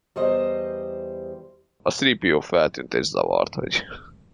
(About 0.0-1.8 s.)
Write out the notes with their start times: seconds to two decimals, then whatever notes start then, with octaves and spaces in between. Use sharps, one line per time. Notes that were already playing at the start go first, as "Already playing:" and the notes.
0.16 E2 G3 C5 D#5